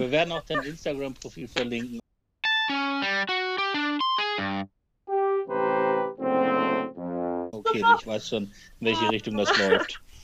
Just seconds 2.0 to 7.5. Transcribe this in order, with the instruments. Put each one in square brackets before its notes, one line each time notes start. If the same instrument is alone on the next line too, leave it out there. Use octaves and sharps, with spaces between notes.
[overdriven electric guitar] A5
C#4
G3
F#4
G4
D4
C6
G#4
G2
[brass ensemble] G4
A1 C3 G4 B4 C5 A#5
F#1 D2 A2 C4
F2